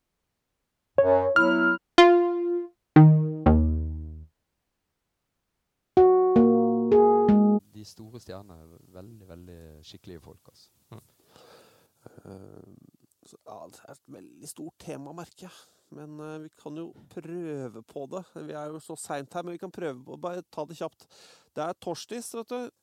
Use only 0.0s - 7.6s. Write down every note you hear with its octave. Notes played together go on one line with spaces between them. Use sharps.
F#2 C#5
F#3 B3 E4 F6
F4
D#3
D#2
F#4
A#3
G#4
G#3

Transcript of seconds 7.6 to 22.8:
de store stjernene. Veldig, veldig skikkelige folk, altså. Eh, så, ja, det er et veldig stort tema, merker jeg. Men uh, vi kan jo prøve på det. Vi er jo så seint her, men vi kan prøve på Bare ta det kjapt. Det er Torstis, vet du.